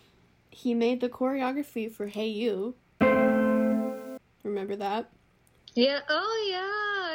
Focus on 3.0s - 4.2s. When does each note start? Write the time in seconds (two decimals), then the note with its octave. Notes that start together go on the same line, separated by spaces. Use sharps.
3.01 A3 C4 C5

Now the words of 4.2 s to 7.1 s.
Remember that? Yeah. Oh, yeah.